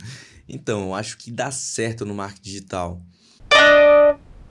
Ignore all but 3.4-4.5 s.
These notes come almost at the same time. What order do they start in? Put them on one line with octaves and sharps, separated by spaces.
D5 D#5 D4